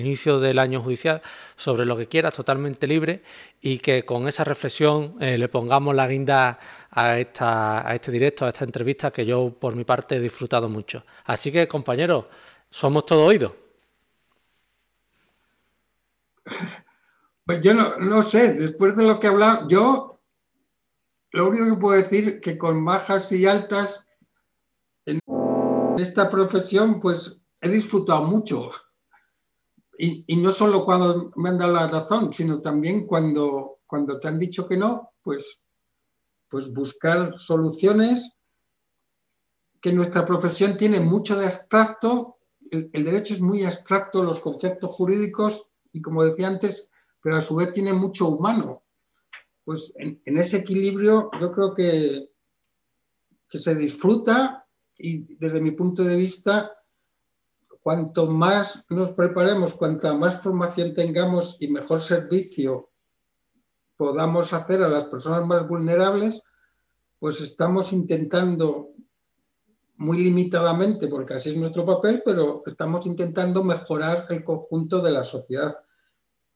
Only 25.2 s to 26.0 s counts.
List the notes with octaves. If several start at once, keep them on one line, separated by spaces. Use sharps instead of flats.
E2 B2 A3 C4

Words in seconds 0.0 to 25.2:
inicio del año judicial, sobre lo que quieras, totalmente libre, y que con esa reflexión eh, le pongamos la guinda a, esta, a este directo, a esta entrevista, que yo por mi parte he disfrutado mucho. Así que, compañeros, somos todo oídos. Pues yo no, no sé, después de lo que he hablado, yo lo único que puedo decir que con bajas y altas en